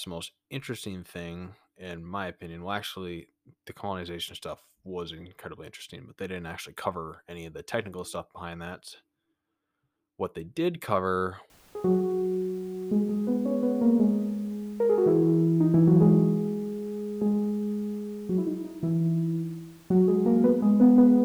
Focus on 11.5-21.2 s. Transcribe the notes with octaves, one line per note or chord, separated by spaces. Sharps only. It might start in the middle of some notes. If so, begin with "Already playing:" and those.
G#4
F#3 F#4
G#3 G#4
G#3 G#4
B3 B4
C#4 C#5
B3 B4
A#3 A#4
G#3 G#4
A#4
G#4
F#4
E3 E4
D#4
E3 E4
F#3 F#4
G#3 G#4
G#3 G#4
F#3 F#4
E4
D#4
D#4
E3 E4
F#3 F#4
G#3 G#4
A#3 A#4
B3 B4
G#3 G#4
B3 B4
B3 B4